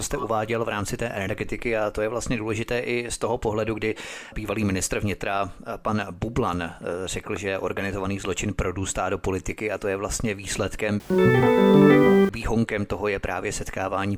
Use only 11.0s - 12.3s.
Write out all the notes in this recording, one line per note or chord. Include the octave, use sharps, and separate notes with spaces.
F#3
A4
B2
G4
B3 A4
G3
D3
A4
B3 G4
G3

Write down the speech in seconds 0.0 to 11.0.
jste uváděl v rámci té energetiky a to je vlastně důležité i z toho pohledu, kdy bývalý ministr vnitra pan Bublan eh, řekl, že organizovaný zločin prodůstá do politiky a to je vlastně výsledkem,